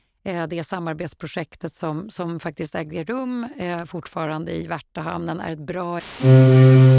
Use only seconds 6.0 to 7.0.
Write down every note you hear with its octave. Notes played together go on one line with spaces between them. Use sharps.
C3
C3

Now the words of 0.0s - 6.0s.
Eh, det samarbetsprojektet som, som faktiskt äger rum eh, fortfarande i Värtahamnen är ett bra